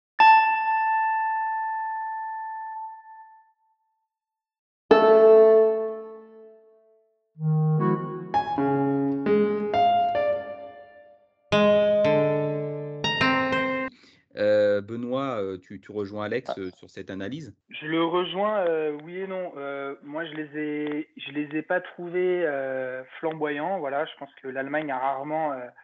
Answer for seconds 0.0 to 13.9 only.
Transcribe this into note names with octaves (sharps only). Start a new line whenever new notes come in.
A5 A6
A3 A4
D#3
F3 G#3 B3 E4 F#4
G#5
C#3
G#3
F5
D5
G#3
D3
A#5
C4
C5